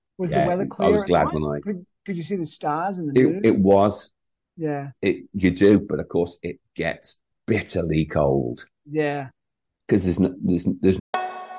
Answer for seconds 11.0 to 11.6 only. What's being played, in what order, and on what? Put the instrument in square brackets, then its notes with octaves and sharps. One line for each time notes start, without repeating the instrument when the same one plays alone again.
[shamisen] F#4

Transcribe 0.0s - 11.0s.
Was Yeah, the weather clear? I was glad when I- Could, could you see the stars and the moon? it, it was, yeah. it, you do, but of course it gets bitterly cold Yeah. because there's no, there's, there's